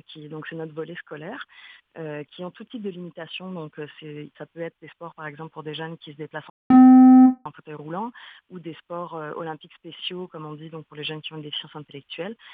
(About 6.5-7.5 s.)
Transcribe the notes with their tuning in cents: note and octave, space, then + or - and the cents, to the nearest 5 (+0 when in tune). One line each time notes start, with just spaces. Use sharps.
C4 -30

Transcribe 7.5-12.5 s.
en fauteuil roulant ou des sports olympiques spéciaux comme on dit donc pour les jeunes qui ont une déficience intellectuelle.